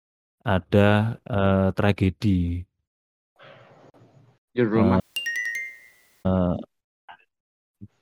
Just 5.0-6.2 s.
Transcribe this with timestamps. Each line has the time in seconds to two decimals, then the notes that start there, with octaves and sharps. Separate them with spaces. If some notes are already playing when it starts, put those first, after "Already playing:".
5.16 F7
5.26 A#6
5.36 B6
5.45 A#6
5.55 C7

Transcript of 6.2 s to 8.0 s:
Eh,